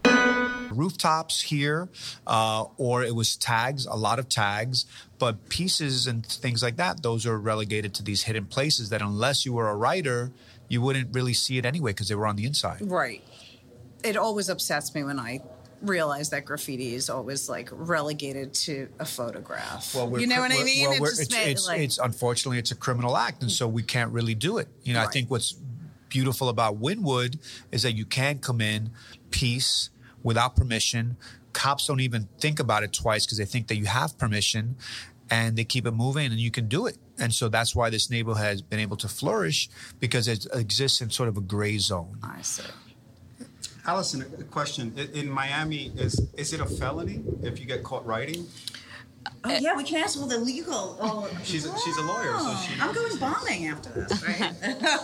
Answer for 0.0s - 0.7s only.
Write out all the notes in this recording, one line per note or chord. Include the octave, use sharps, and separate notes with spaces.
B3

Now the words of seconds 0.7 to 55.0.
rooftops here uh, or it was tags, a lot of tags. But pieces and things like that, those are relegated to these hidden places that unless you were a writer, you wouldn't really see it anyway because they were on the inside. Right. It always upsets me when I realize that graffiti is always like relegated to a photograph. we're you know what I mean? well, It it's, it's, like- it's unfortunately it's a criminal act, and so we can't really do it. You know, I think what's beautiful about Wynwood is that you can come in peace without permission. Cops don't even think about it twice because they think that you have permission, and they keep it moving, and you can do it. And so that's why this neighborhood has been able to flourish because it exists in sort of a gray zone. I see. Allison, a a question. In Miami, is is it a felony if you get caught writing? Oh yeah, we can ask all the legal. Oh, She's a, she's a lawyer, so she. Oh, I'm going bombing after this, right?